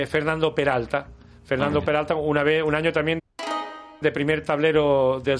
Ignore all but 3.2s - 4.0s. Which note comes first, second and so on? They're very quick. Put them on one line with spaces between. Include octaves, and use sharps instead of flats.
E4 G#4 D#4 D#5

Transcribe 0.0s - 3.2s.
eh, Fernando Peralta. Fernando Ah, Peralta, una vez, un año también